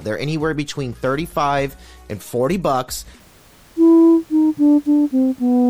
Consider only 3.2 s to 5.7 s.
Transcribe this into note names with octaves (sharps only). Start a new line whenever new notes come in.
E4
D#4
D4
D4
C4
B3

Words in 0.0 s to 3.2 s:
They're anywhere between 35 and 40 bucks.